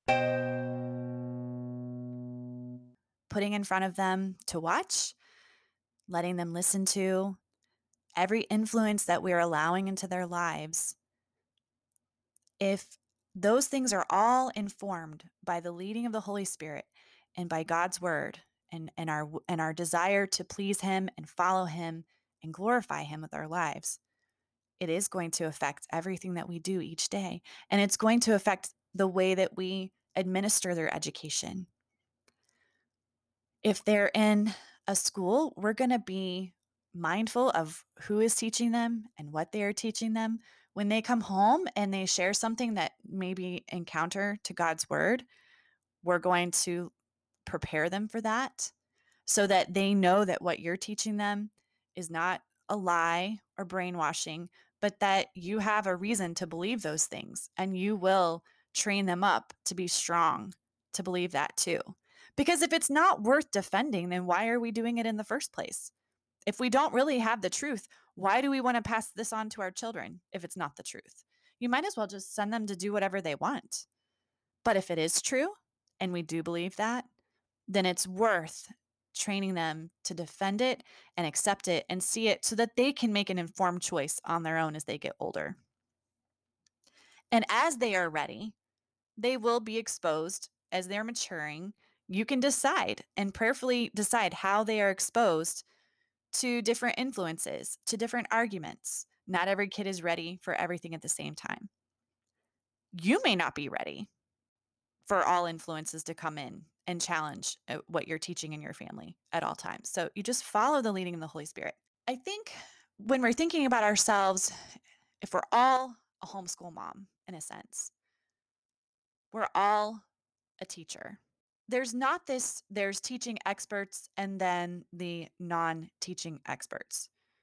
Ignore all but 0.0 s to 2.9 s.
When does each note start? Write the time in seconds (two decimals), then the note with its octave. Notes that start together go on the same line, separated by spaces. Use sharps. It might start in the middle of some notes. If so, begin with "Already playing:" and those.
0.08 B2 C5 D#5 G5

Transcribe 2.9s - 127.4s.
putting in front of them to watch, letting them listen to, every influence that we're allowing into their lives, if those things are all informed by the leading of the Holy Spirit and by God's word and, and our and our desire to please him and follow him and glorify him with our lives, it is going to affect everything that we do each day. And it's going to affect the way that we administer their education. If they're in a school, we're going to be mindful of who is teaching them and what they are teaching them. When they come home and they share something that maybe encounter to God's word, we're going to prepare them for that so that they know that what you're teaching them is not a lie or brainwashing, but that you have a reason to believe those things and you will train them up to be strong to believe that too. Because if it's not worth defending, then why are we doing it in the first place? If we don't really have the truth, why do we want to pass this on to our children if it's not the truth? You might as well just send them to do whatever they want. But if it is true, and we do believe that, then it's worth training them to defend it and accept it and see it so that they can make an informed choice on their own as they get older. And as they are ready, they will be exposed as they're maturing. You can decide and prayerfully decide how they are exposed to different influences, to different arguments. Not every kid is ready for everything at the same time. You may not be ready for all influences to come in and challenge uh, what you're teaching in your family at all times. So you just follow the leading of the Holy Spirit. I think when we're thinking about ourselves, if we're all a homeschool mom in a sense, we're all a teacher. There's not this, there's teaching experts and then the non teaching experts,